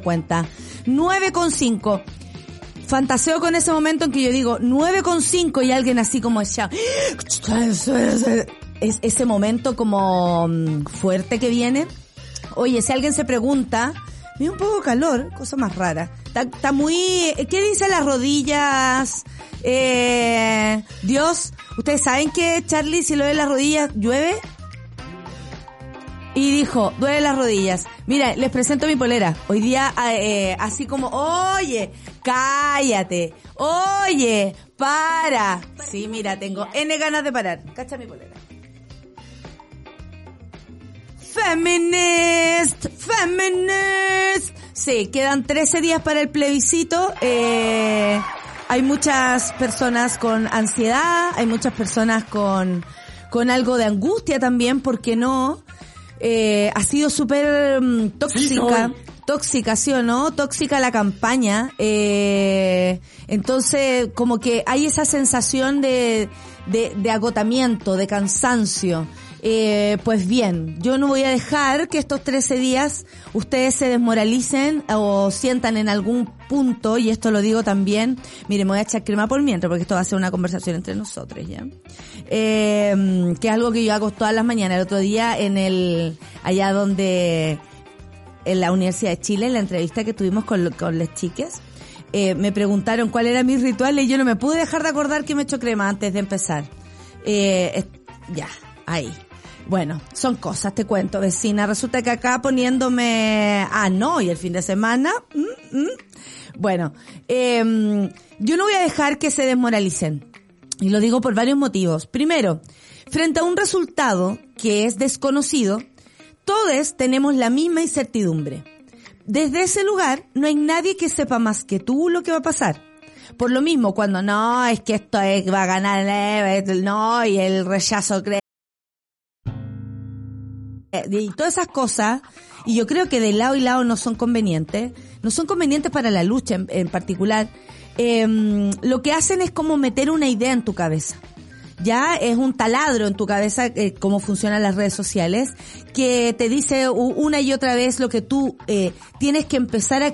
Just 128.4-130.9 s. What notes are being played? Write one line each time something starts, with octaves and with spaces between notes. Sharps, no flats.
D2 G#2 C3 A#3